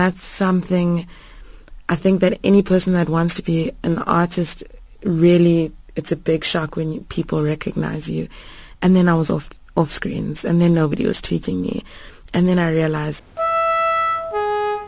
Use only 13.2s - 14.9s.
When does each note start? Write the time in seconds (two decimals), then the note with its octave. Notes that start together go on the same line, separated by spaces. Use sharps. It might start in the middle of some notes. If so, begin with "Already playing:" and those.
13.39 E5
14.33 G#4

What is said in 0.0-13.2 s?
that's something I think that any person that wants to be an artist really, it's a big shock when you, people recognize you. And then I was off off screens, and then nobody was tweeting me, and then I realized